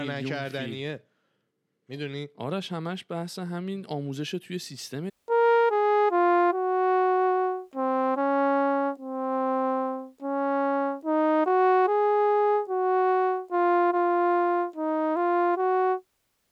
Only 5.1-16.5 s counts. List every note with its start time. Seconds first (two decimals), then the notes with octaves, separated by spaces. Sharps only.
5.30 A#4
5.71 G#4
6.11 F4
6.53 F#4
7.76 C4
8.17 C#4
8.99 C4
10.22 C#4
11.05 D#4
11.46 F#4
11.88 G#4
12.69 F#4
13.52 F4
13.93 F4
14.76 D#4
15.16 F4
15.57 F#4